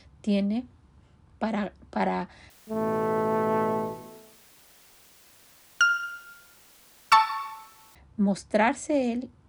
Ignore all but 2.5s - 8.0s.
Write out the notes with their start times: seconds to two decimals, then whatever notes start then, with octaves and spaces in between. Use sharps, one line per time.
2.70 A1 B2 A3
5.81 F6
7.12 A5 C#6 E6